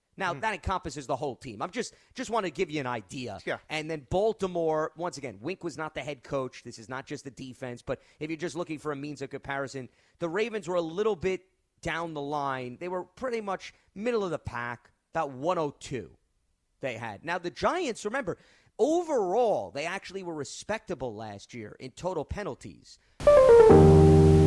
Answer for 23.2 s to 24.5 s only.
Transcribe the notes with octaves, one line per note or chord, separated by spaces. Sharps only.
D5
C5
A#4
A4
F2 D#3 A#3 D#4 G4